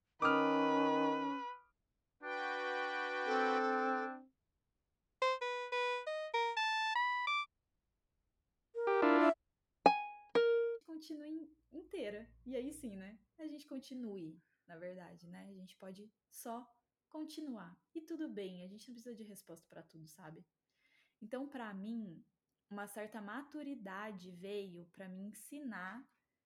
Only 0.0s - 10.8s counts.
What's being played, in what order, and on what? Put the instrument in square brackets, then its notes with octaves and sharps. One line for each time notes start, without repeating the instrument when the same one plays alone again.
[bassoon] D#3 [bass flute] C#4 [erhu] B4 [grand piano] D6 D#6 F6
[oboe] D4 [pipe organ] F#4 B4 G5
[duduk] C4 [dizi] A4
[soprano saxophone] C5
B4
B4
D#5
A#4
A5
B5
D6
[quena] A#4
[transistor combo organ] G4
D4 E4 F4
[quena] E5
[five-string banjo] G#5
A#4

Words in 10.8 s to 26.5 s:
continue inteira. E aí sim, né? A gente continue, na verdade, né? A gente pode só continuar. E tudo bem, a gente não precisa de resposta para tudo, sabe? Então, para mim, uma certa maturidade veio para me ensinar